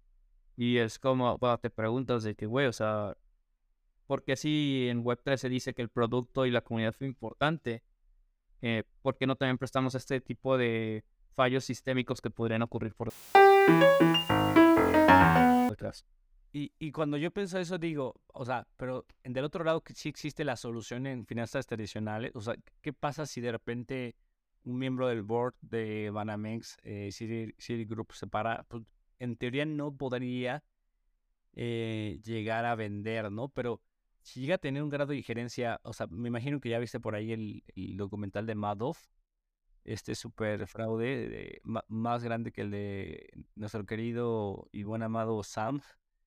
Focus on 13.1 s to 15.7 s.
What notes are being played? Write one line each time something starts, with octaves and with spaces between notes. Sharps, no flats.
G4
E3
C#5
E3
F7
G#1
E4
F1
D#4
F#2
E2
B3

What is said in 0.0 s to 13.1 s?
Y es como, bueno, te preguntas de que, güey, o sea, ¿por qué si en Web3 se dice que el producto y la comunidad fue importante? Eh, ¿Por qué no también prestamos este tipo de fallos sistémicos que podrían ocurrir por